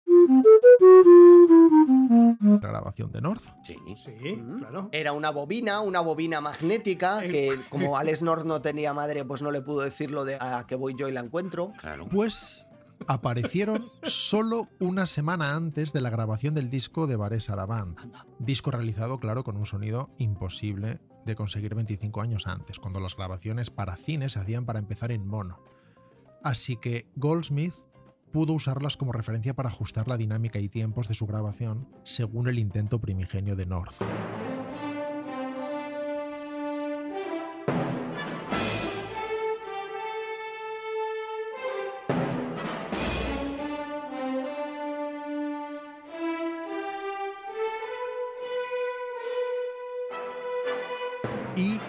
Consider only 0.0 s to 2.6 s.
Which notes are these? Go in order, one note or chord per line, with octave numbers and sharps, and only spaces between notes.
F4
C4
A4
B4
F#4
F4
E4
D#4
C4
A#3
G#3